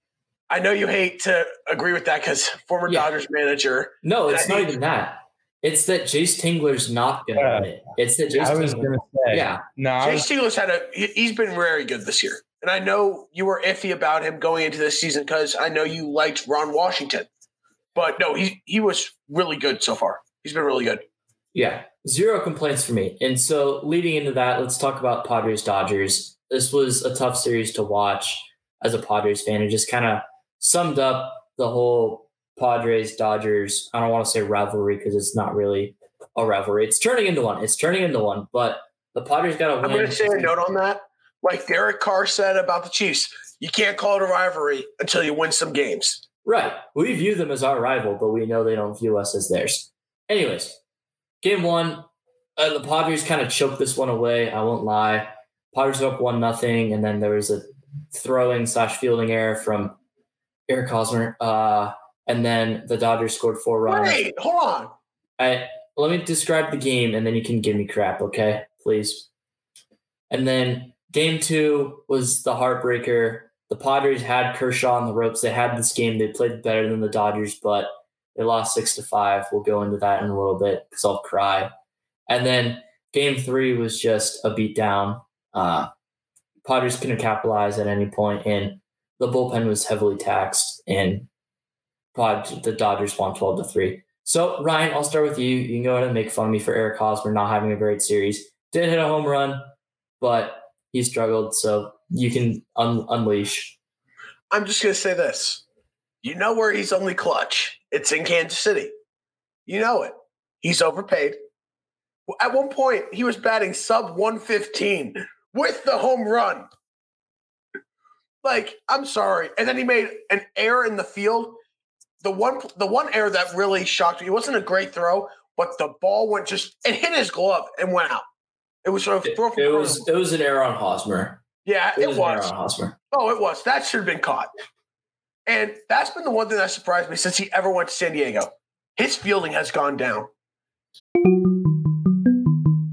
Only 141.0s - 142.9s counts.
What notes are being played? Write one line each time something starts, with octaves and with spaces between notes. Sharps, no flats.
F4
F#3 F#4
F#3
D#3
D#3
F#3
B3
D#3
D#3